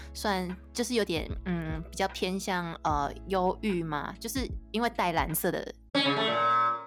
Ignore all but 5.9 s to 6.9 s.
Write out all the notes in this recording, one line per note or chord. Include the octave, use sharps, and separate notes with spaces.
C#4
C#3
A3
A#2